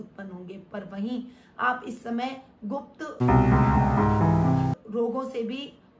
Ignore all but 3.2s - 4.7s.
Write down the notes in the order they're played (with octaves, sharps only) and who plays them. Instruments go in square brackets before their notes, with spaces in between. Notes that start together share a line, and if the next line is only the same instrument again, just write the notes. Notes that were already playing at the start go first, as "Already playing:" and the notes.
Already playing: [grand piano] B2
C2
C#2
C#2
G#2
E3
C3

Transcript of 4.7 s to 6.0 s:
रोगों से भी